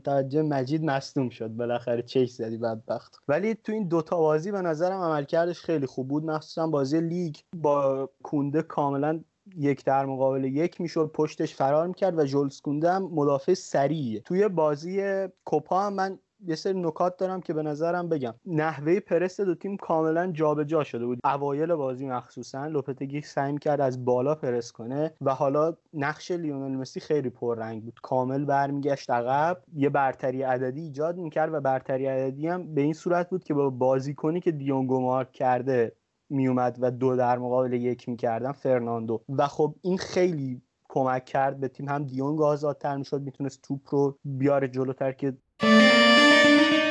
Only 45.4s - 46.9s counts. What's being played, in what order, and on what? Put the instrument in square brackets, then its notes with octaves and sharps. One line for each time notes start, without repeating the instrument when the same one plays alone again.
[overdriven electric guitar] A3 [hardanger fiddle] D5
[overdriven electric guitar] C4
A#3
D4
D#4
D4
D#4
D#4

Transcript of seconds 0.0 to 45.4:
توجه مجید مصدوم شد. بالاخره چش زدی بدبخت. ولی تو این دوتا بازی به نظرم عملکردش خیلی خوب بود. مخصوصا بازی لیگ با کونده کاملا یک در مقابل یک می‌شد پشتش فرار می‌کرد و جولز کونده هم مدافع سریعه توی بازی کوپا هم من یه سری نکات دارم که به نظرم بگم. نحوه پرست دو تیم کاملا جابجا شده بود. اوایل بازی مخصوصا لوپتگی سعی کرد از بالا پرس کنه و حالا نقش لیونل مسی خیلی پررنگ بود. کامل برمیگشت عقب یه برتری عددی ایجاد می‌کرد و برتری عددی هم به این صورت بود که با بازیکنی که دیونگو مارک کرده میومد و دو در مقابل یک می‌کردن فرناندو. و خب این خیلی کمک کرد به تیم. هم دیونگ آزادتر می‌شد می‌تونست توپ رو بیاره جلوتر که